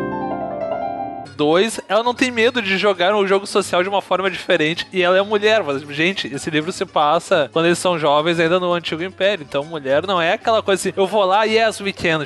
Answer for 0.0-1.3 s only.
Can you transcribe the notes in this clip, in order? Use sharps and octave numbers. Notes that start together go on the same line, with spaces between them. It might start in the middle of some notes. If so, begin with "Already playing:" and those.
Already playing: D2 C3 G3 D4 F4 C5
A5
G5
F5
E5
D5
E5
F5
G5
G5